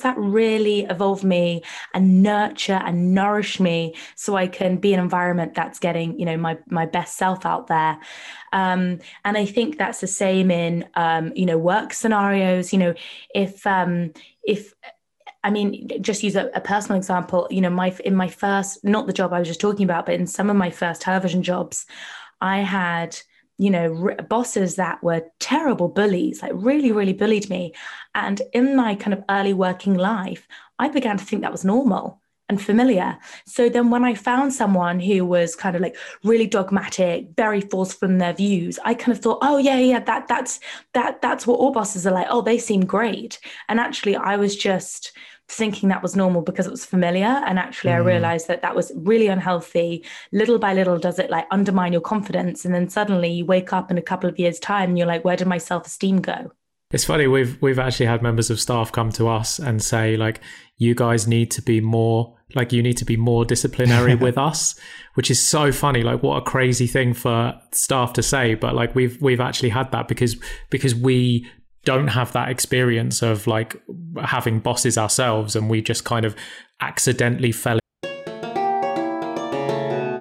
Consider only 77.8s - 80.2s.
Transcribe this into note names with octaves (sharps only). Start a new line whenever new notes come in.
C#5
A3
A#3
G4
C#5
E4
A#3
D5
C#3
A3
B2